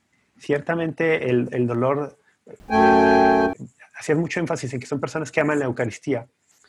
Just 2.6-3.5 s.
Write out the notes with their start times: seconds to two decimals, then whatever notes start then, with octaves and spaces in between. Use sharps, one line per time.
2.70 F#2 A3 G5 G#5